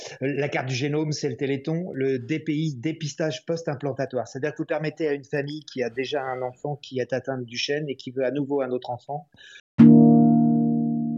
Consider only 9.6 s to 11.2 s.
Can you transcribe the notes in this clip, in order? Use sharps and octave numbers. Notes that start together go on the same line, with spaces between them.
D#3 A#3 D4 E4